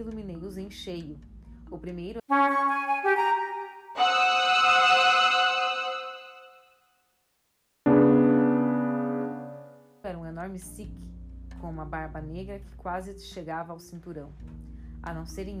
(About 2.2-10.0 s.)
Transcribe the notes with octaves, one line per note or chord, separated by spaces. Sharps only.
C#4
C#6
G#5
G#5
G4
A#5
C5 F#5 D#6 E6 F#6
C#3 B3 D4